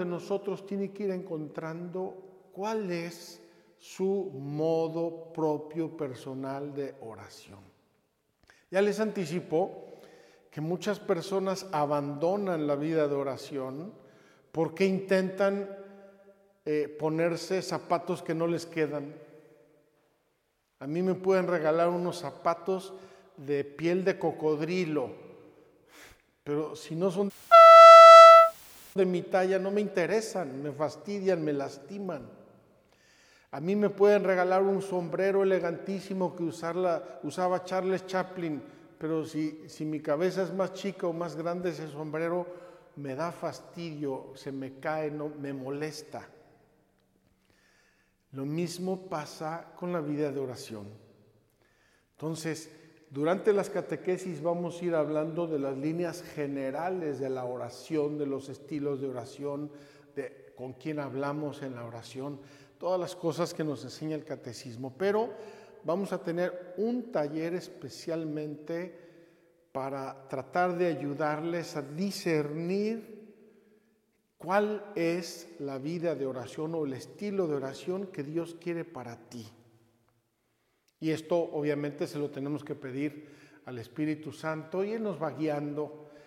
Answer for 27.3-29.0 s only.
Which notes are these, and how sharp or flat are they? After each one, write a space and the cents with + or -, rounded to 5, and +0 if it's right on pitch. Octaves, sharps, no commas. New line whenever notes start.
E5 +10